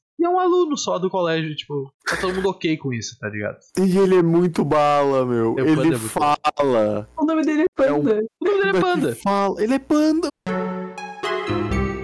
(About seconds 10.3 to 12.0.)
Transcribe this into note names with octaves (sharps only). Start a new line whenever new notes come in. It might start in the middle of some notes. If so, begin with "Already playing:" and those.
F#3 F#4 A4
G#5
F#4 G#4 E5 C6
G#2 F4 E6
C2 G4 C#7